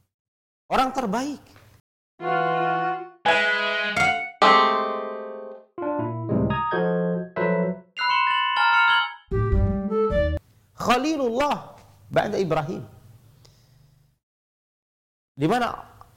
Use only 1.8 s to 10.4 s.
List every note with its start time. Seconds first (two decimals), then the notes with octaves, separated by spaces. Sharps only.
2.22 E3 F4 F#4
3.26 G#3 B4 E5 G#5
3.96 F5 F#5 C#7
4.42 G#3 A3 C4 G4
5.78 D4 F4
5.99 A#2 E4
6.29 C#2 A2 C3 E3 G3 G#3
6.50 A#5 D#6 G#6
6.71 F3 F#4 A4 D#5 G6 G#6
7.36 F3 F#3 A4 B4 C5 E5
7.97 B5 E6 F#6 C7 F7
8.09 C6 C#7 E7 G7
8.27 A6 F#7
8.56 G#5 A#5 F6 A6 G7
8.71 A#5 E6 F6 C#7 F7 G7
8.88 E6 G#6 F#7 G7
9.31 A2 C3 G4
9.52 G2 G3
9.67 G#3
9.89 A4
10.10 D#2 D#4 D5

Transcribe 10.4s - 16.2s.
Khalilullah ba'da Ibrahim. Di mana